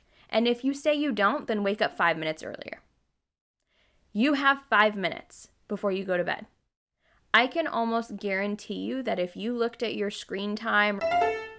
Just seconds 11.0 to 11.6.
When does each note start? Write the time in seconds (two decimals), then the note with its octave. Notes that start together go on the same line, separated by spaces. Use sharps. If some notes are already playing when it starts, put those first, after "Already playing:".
11.01 E5
11.11 F5
11.21 A4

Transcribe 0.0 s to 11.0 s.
And if you say you don't, then wake up five minutes earlier. You have five minutes before you go to bed. I can almost guarantee you that if you looked at your screen time